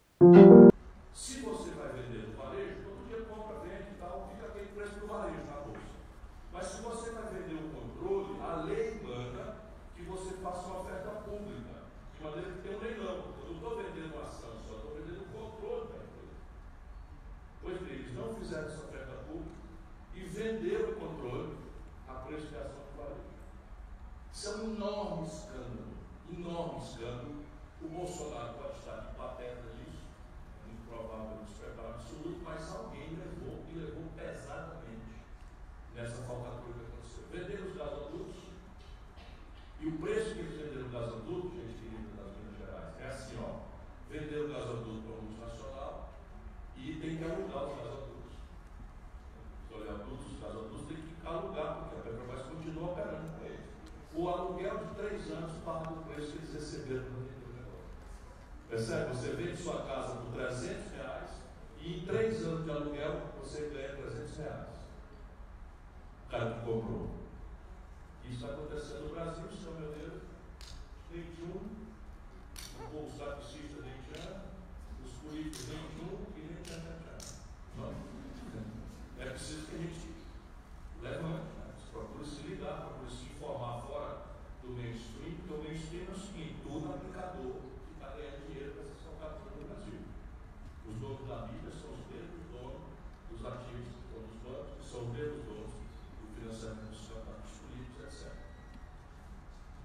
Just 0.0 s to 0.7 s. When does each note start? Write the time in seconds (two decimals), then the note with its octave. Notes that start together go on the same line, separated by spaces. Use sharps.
0.21 F3
0.36 G3
0.50 A#3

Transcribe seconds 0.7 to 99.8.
Se você vai vender no varejo, todo dia compra, vende e tal, fica aquele preço do varejo na bolsa. Mas se você vai vender o controle, a lei manda que você faça uma oferta pública, de maneira que tenha um leilão. Eu não estou vendendo uma ação só, estou vendendo o controle da Pois bem, eles não fizeram essa oferta pública e venderam o controle a preço de ação do varejo. Isso é um enorme escândalo, enorme escândalo. O Bolsonaro pode estar de pateta nisso, muito provável despreparo absoluto, mas alguém levou e levou pesadamente nessa falcatrua que aconteceu. Venderam os gasodutos e o preço que eles venderam o gasoduto, gente querida das Minas Gerais, é assim, ó, venderam o gasoduto para o multinacional, e tem que alugar os gasodutos. Os gasodutos tem que alugar, porque a Petrobras continua operando com eles. O aluguel de três anos paga o preço que eles receberam no negócio. Percebe? Você vende sua casa por 300 reais e em três anos de aluguel você ganha 300 reais. O cara que comprou. Isso está acontecendo no Brasil, São meu Deus. Nenhum, o povo sacristista nem os políticos junto e nem tchan, É preciso que a gente levante, procure se ligar, procure se informar fora do mainstream, porque o mainstream é o seguinte, todo aplicador que está ganhando dinheiro com essas falcatruas no Brasil. Os donos da mídia são os mesmos donos dos ativos dos bancos, que são os mesmos donos do financiamento dos campeonatos políticos, etc.